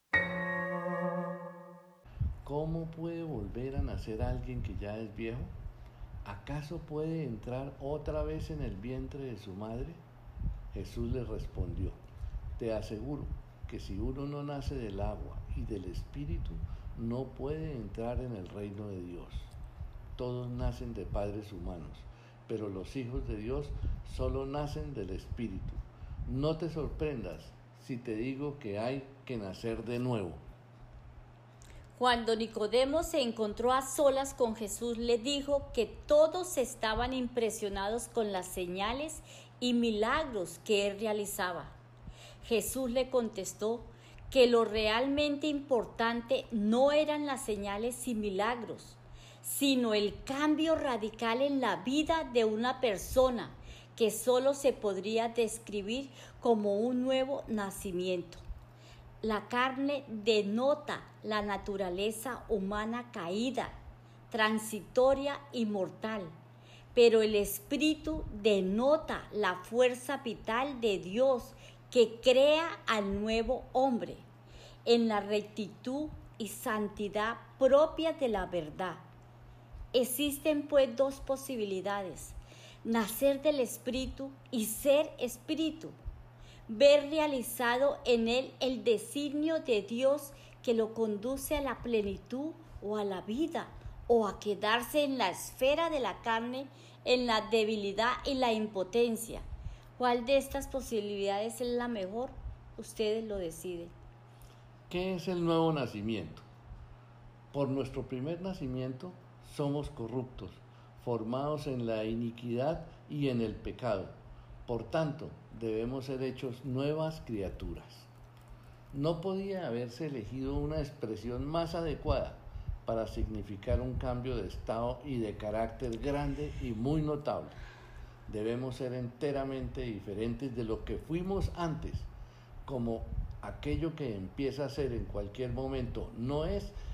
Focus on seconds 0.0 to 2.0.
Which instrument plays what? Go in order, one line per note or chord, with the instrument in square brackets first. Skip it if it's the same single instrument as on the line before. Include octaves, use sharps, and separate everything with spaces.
[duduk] F3 [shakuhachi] C#5 [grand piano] A#6 C#7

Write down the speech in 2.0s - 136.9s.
¿cómo puede volver a nacer alguien que ya es viejo? ¿Acaso puede entrar otra vez en el vientre de su madre? Jesús le respondió, te aseguro que si uno no nace del agua y del espíritu, no puede entrar en el reino de Dios. Todos nacen de padres humanos, pero los hijos de Dios solo nacen del espíritu. No te sorprendas si te digo que hay que nacer de nuevo. Cuando Nicodemo se encontró a solas con Jesús, le dijo que todos estaban impresionados con las señales y milagros que él realizaba. Jesús le contestó que lo realmente importante no eran las señales y milagros, sino el cambio radical en la vida de una persona que solo se podría describir como un nuevo nacimiento. La carne denota la naturaleza humana caída, transitoria y mortal, pero el espíritu denota la fuerza vital de Dios que crea al nuevo hombre en la rectitud y santidad propia de la verdad. Existen pues dos posibilidades, nacer del Espíritu y ser Espíritu, ver realizado en él el designio de Dios que lo conduce a la plenitud o a la vida, o a quedarse en la esfera de la carne, en la debilidad y la impotencia ¿Cuál de estas posibilidades es la mejor? Ustedes lo deciden. ¿Qué es el nuevo nacimiento? Por nuestro primer nacimiento somos corruptos, formados en la iniquidad y en el pecado. Por tanto, debemos ser hechos nuevas criaturas. No podía haberse elegido una expresión más adecuada para significar un cambio de estado y de carácter grande y muy notable debemos ser enteramente diferentes de lo que fuimos antes, como aquello que empieza a ser en cualquier momento no es